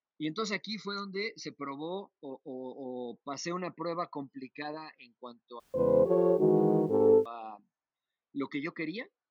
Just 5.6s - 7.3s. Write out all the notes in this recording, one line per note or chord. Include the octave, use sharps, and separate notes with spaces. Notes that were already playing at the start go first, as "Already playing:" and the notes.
E2 C#3 G#3 B4 C5
F3 G4 A4 C#5
D#3 E3 G#3 F#4
G#2 C4 G4 A4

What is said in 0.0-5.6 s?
y entonces aquí fue donde se probó o, o, pasé una prueba complicada en cuanto